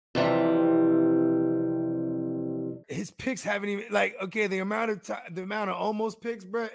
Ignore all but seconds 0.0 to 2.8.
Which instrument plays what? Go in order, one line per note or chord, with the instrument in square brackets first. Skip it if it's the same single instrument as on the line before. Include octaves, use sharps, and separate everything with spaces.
[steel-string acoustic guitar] F2 C3 E3 G3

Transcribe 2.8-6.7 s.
His picks haven't even like okay. The amount of time, the amount of almost picks, bro.